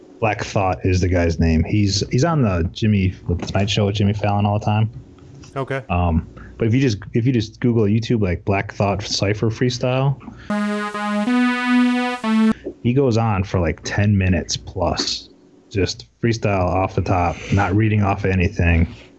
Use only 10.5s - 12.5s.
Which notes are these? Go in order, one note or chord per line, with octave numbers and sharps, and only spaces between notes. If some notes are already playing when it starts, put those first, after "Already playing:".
Already playing: G#3
G#3
B3
A3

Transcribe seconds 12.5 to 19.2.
he goes on for like ten minutes plus, just freestyle off the top, not reading off anything,